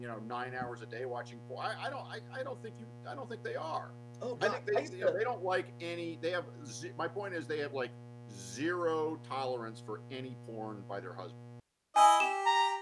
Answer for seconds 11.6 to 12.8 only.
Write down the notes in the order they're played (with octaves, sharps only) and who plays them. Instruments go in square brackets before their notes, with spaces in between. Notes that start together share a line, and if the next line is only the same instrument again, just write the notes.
[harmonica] E4 D#5 [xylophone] G#5
[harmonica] G4 [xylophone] E7
[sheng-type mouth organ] A#5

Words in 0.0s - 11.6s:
you know, nine hours a day watching porn? I, I don't, I, I don't think you, I don't think they are. Oh, I think they, you know, they don't like any. They have. My point is, they have like zero tolerance for any porn by their husband,